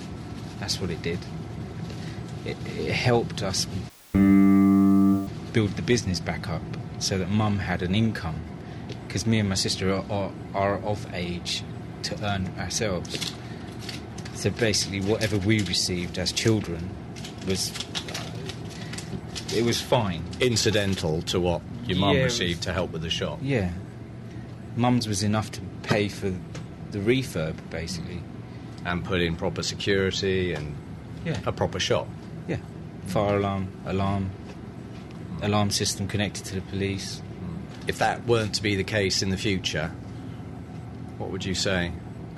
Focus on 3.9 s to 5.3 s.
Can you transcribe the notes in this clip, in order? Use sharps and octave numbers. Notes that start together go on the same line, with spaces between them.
G2